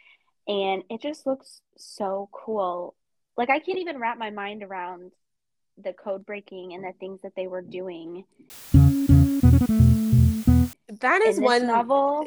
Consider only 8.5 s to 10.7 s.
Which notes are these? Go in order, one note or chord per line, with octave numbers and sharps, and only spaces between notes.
E2 C#3 C#4
E2 C#3 C#4
E2 B2 B3
C#4
B3
A3
E2 B2
B2
E2
E2 B2 B3